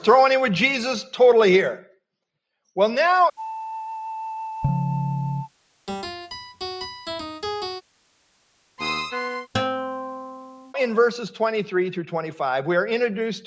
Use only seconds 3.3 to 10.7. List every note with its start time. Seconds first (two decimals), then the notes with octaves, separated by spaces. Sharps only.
3.38 A5
4.64 C#3 F3
5.88 G3
6.03 F4
6.31 B5
6.61 F#4
6.81 B5
7.07 E4
7.20 D#4
7.43 G#4
7.62 F#4
8.80 D#2 C6 D#6 E6
9.12 B3 C6
9.55 C4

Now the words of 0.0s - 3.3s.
throwing in with Jesus totally here. Well, now